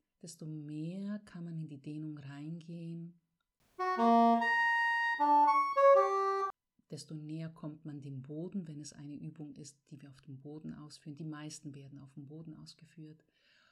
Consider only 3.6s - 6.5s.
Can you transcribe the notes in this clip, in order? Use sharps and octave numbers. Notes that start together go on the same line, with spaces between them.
F#4
A#3
A#5
D4
C#6
C#5
G4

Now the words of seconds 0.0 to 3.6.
desto mehr kann man in die Dehnung reingehen,